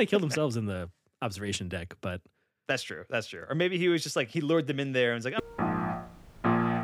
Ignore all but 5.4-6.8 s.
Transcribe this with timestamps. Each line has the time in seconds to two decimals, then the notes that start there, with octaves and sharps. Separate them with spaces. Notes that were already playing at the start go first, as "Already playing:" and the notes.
Already playing: A#4
5.58 A#1 G#2 F3
6.44 A#1 A#2 F3